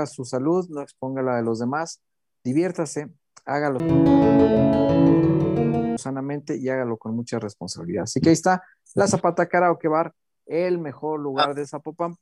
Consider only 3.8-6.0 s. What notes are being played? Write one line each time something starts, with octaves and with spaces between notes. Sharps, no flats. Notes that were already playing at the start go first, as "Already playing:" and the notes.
Already playing: E3
C#3
C#4
A3
A3
C#3
C#4
E3
D3
F#3
D3
A#3
A#3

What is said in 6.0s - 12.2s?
sanamente y hágalo con mucha responsabilidad. Así que ahí está la Zapata Karaoke Bar, el mejor lugar de Zapopan